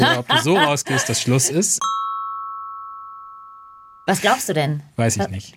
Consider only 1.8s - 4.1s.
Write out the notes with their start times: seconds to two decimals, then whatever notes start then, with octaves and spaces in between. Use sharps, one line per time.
1.81 C#6 E6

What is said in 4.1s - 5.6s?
Was glaubst du denn? Weiß ich nicht.